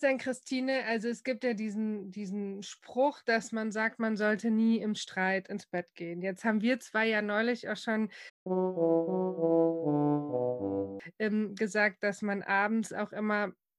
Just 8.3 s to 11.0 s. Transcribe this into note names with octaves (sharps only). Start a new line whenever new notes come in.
F#3
E3
F#3
E3
D3
B2
G2